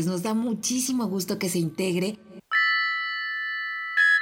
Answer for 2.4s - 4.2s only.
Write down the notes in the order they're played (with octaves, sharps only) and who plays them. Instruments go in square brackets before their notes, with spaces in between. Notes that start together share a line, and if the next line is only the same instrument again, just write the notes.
[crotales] E6 A6 B6
[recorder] G#6 [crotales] A6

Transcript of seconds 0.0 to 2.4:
Nos da muchísimo gusto que se integre